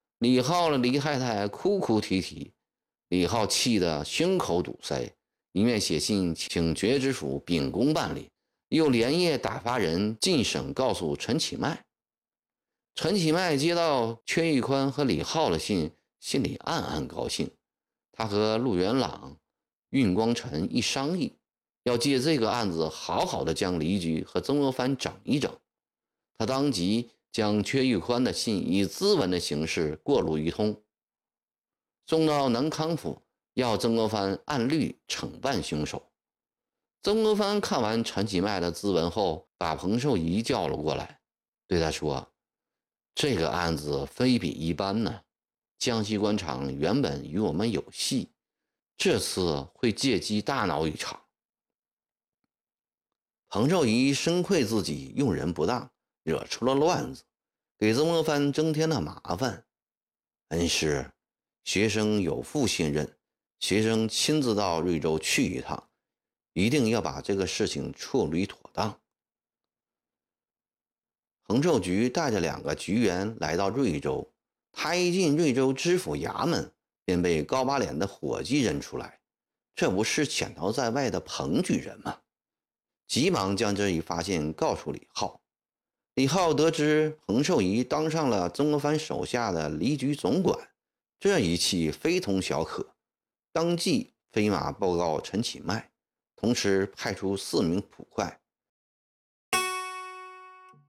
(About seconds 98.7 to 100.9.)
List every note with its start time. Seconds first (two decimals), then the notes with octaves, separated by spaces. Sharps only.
99.53 F#4